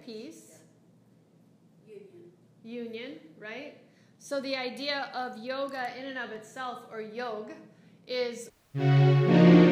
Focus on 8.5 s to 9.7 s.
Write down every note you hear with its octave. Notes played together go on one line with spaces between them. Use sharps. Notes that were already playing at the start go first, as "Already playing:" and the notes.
C#3 F#4
F3 A#3 D4 D#4 F#4